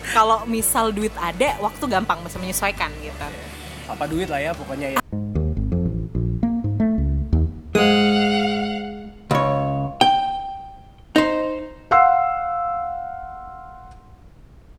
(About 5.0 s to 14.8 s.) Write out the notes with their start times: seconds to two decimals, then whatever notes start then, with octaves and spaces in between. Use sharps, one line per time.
5.12 G#2
5.35 D#2
5.57 G#1
5.72 F2
5.85 A1
6.15 A#1
6.43 A#3
6.64 G#2
6.80 A3
6.98 C#2
7.33 D#2
7.75 G#2 G#3 F5 F#5 D#6
9.31 C#2 C#5
10.01 G5
11.16 D#4 C5
11.91 F5 F#5 C6 E6 C7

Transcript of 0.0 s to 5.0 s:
kalau misal duit ada waktu gampang bisa menyesuaikan gitu apa duit lah ya pokoknya ya.